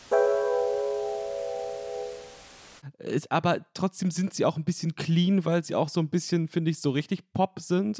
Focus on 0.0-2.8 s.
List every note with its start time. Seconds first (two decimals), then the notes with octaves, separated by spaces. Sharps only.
0.11 G#4 B4 C#5 E5 G5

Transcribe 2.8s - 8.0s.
Ist, aber trotzdem sind sie auch ein bisschen clean, weil sie auch so ein bisschen, finde ich, so richtig Pop sind.